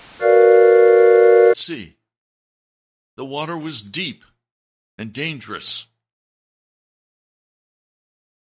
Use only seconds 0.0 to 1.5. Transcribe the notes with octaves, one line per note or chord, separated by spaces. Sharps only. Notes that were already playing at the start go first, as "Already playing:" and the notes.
F#4 A#4 B4 D5 F5